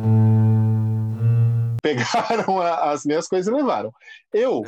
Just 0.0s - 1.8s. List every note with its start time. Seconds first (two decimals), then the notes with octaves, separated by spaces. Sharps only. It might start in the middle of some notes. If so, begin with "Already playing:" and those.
Already playing: A2
1.11 A#2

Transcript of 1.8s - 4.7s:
pegaram a, as minhas coisas e levaram. Eu é.